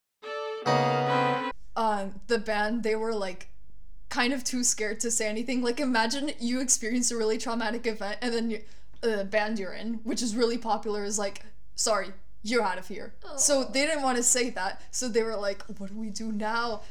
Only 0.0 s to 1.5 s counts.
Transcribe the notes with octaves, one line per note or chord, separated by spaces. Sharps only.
A4 D5
C#3 A#3 B3 D#4 F5
C4 C#4 A4 B4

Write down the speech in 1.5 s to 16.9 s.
um, the band they were like, kind of too scared to say anything. Like, imagine you experience a really traumatic event, and then you, the band you're in, which is really popular, is like, sorry. You're out of here. So they didn't want to say that. So they were like, what do we do now?